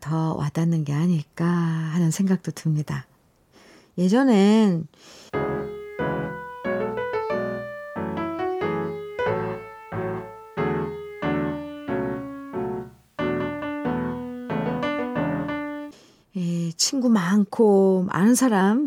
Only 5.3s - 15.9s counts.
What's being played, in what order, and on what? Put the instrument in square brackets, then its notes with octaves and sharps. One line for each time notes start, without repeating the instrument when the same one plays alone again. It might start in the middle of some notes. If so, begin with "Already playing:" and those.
[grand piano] E1 D2 C#3 E3 G#3 G#4
E1 D2 C#3 E3 G#3 B4
B1 B2 G#3 C#5
A4
B4
A4
B1 B2 G#3 D5
F#2 E3 A3
E4
F#4
F#2 E3 A3 G#4
B4
A1 A2 F#3 A4
A1 A2 F#3
E2 D3 F#3 A3 G#4
E2 D3 F#3 A3 D4
C#2 B2 F#3 A3 C#4
C#2 B2 F#3 A3
E2 B2 F#3 A3 D4
D4
D4
E2 B2 F#3 A3 B3
E1 E2 C#3 G#3 A3
B3
D4
B3
E1 E2 C#3 G#3 D4
D4